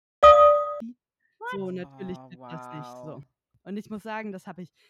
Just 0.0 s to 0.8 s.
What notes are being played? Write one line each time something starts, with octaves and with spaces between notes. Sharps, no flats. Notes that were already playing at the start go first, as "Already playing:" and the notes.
D5 F5 D#6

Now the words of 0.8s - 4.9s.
What? So, natürlich oh, wow. das nicht so. Und ich muss sagen, das habe ich